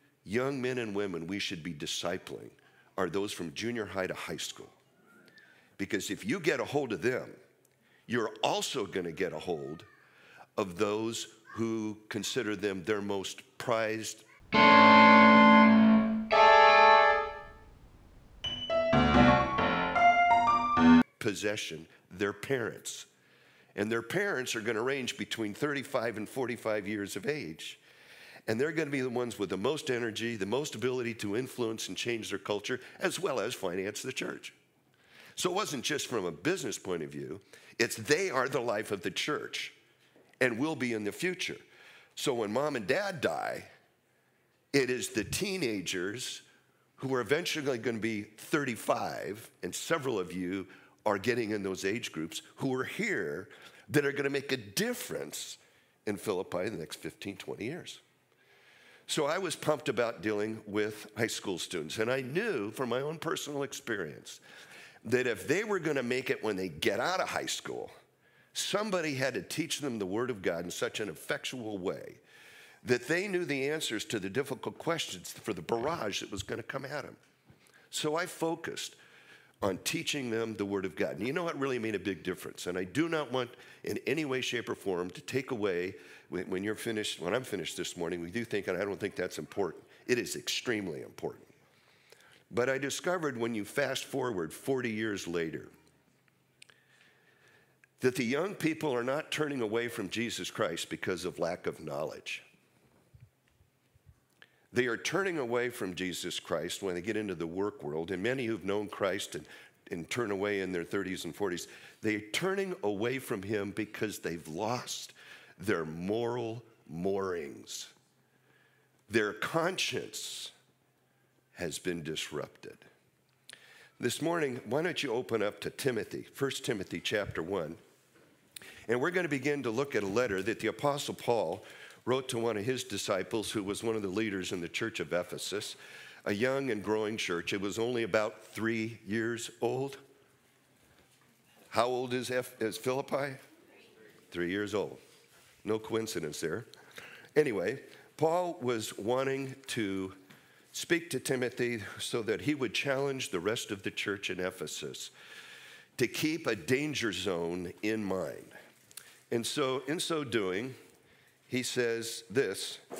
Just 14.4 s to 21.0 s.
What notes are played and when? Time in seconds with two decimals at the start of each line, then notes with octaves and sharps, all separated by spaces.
14.54 A3 C#4 D4 C6
16.32 G#4 A4 D5 E5 A5
18.44 F#7
18.70 E5
18.93 D2
19.14 C2
19.28 C#6
19.58 F1
19.95 F5
20.31 A#5
20.47 D6
20.77 E2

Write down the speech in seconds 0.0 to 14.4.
young men and women we should be discipling are those from junior high to high school. Because if you get a hold of them, you're also going to get a hold of those who consider them their most prized